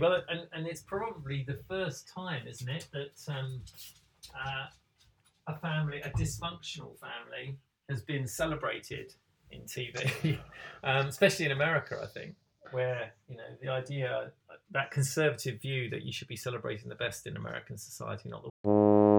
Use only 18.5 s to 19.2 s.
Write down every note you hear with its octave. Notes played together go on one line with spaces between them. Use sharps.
G#2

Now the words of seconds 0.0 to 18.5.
Well, and, and it's probably the first time, isn't it, that um, uh, a family, a dysfunctional family, has been celebrated in TV, um, especially in America, I think, where you know the idea, that conservative view that you should be celebrating the best in American society, not the